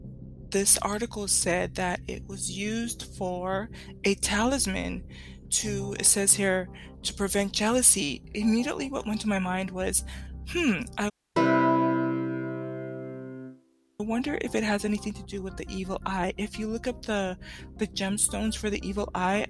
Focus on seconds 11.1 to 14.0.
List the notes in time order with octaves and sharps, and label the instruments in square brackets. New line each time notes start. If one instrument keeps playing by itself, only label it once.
[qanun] C3 G3 E4 B4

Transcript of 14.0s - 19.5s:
wonder if it has anything to do with the evil eye. If you look up the the gemstones for the evil eye,